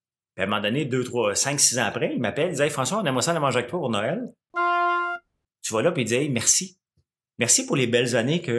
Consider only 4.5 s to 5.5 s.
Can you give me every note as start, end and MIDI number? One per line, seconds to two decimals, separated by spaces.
4.56 5.10 65
4.56 5.15 77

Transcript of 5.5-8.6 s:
Tu vas là, puis il dit merci. Merci pour les belles années